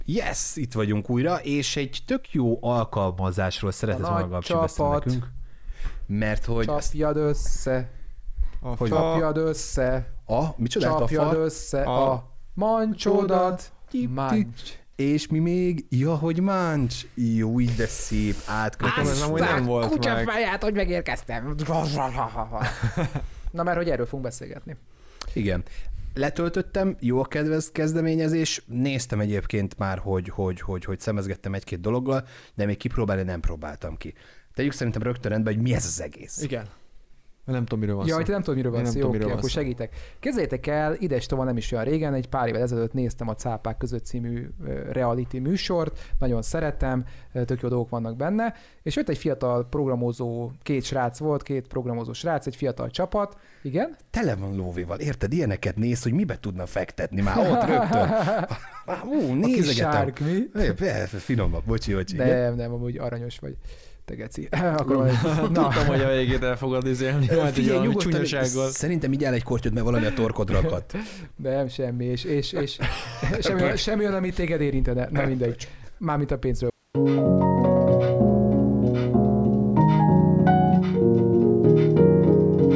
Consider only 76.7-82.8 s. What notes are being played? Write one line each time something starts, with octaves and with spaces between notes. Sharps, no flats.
C#3 A#4
D#5
F#2
A#5
B3
C#5
D#5
B2 C#5
C#2
C#4
B2
C#2
C#2
D#3 A#5
G#5
F#2
F#2
F#5
F#3
A#4
A#2
A#4
A#2
G#4
D#3 G#4
F#2 A#4
A#4
D#4 G#4
C#3 A#4